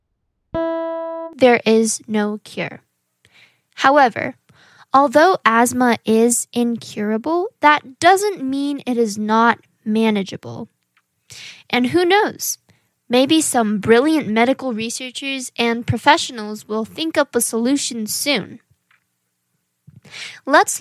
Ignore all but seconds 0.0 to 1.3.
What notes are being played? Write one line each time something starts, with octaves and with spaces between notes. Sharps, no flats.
E4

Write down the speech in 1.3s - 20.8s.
there is no cure. However, although asthma is incurable, that doesn't mean it is not manageable. And who knows? Maybe some brilliant medical researchers and professionals will think up a solution soon. Let's